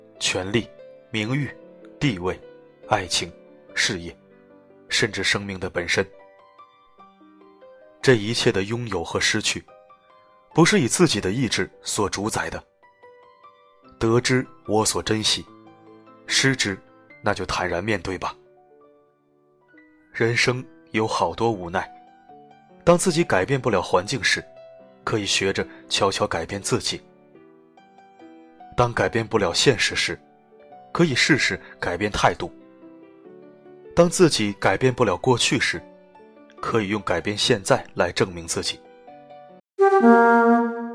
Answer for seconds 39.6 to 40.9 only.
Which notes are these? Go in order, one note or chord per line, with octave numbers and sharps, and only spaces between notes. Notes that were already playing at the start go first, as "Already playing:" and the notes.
G4
G4
A#3